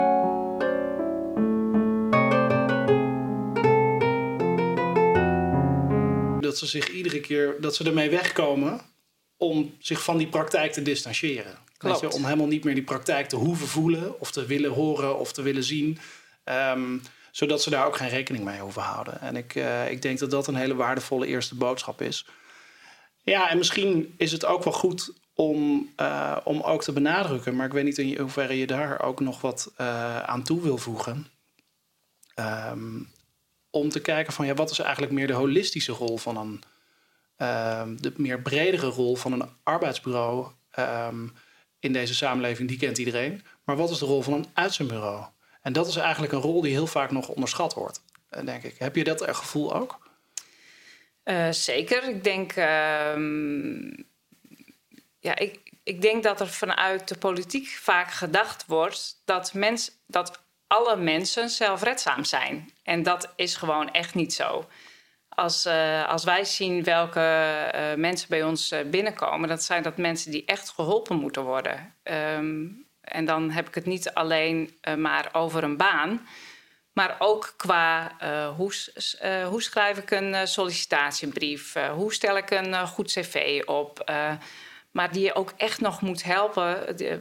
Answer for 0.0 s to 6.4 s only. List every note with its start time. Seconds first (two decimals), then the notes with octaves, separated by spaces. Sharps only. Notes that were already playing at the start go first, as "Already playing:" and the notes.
Already playing: F#3 A3 C#4 F#5 G#5
0.23 F#3
0.60 C#4 C5 D5
0.99 E4
1.37 A3
1.74 A3
2.12 C3 C#5 D#5
2.31 C5 D5
2.50 C3 C5 D5
2.69 B4 C#5
2.87 C3 G#4
3.25 G#3
3.56 A#4
3.63 C3 A4
4.01 C3 A#4
4.39 F3 A4
4.58 A#4
4.77 F3 B4
4.96 A4
5.15 F2 F#4
5.53 C#3
5.90 G#3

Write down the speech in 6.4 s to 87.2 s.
dat ze zich iedere keer, dat ze ermee wegkomen om zich van die praktijk te distancieren. Je, om helemaal niet meer die praktijk te hoeven voelen of te willen horen of te willen zien. Um, zodat ze daar ook geen rekening mee hoeven houden. En ik, uh, ik denk dat dat een hele waardevolle eerste boodschap is. Ja, en misschien is het ook wel goed om, uh, om ook te benadrukken, maar ik weet niet in hoeverre je daar ook nog wat uh, aan toe wil voegen. Um, om te kijken van ja, wat is eigenlijk meer de holistische rol van een Ehm, de meer bredere rol van een arbeidsbureau ehm, in deze samenleving, die kent iedereen. Maar wat is de rol van een uitzendbureau? En dat is eigenlijk een rol die heel vaak nog onderschat wordt, eh, denk ik. Heb je dat gevoel ook? Uh, zeker. Ik denk, uh, ja, ik, ik denk dat er vanuit de politiek vaak gedacht wordt dat, mens, dat alle mensen zelfredzaam zijn. En dat is gewoon echt niet zo als, uh, als wij zien welke uh, mensen bij ons uh, binnenkomen, dat zijn dat mensen die echt geholpen moeten worden. Um, en dan heb ik het niet alleen maar over een baan, maar ook qua hoe, hoe, schrijf ik een sollicitatiebrief, hoe stel ik een goed cv op. maar die je ook echt nog moet helpen.